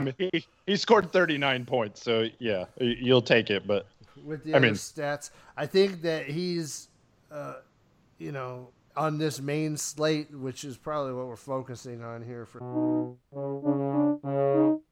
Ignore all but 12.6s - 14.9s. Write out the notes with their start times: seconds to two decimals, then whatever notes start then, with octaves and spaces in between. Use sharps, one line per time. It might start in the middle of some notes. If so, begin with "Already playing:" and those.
Already playing: B2
12.73 D#4
13.33 C#3
13.64 C#3 D4
13.94 D4
14.24 C#3
14.54 D#4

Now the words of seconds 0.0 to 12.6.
I mean, he, he scored 39 points, so yeah, you'll take it. But with the I other mean, stats, I think that he's, uh, you know, on this main slate, which is probably what we're focusing on here for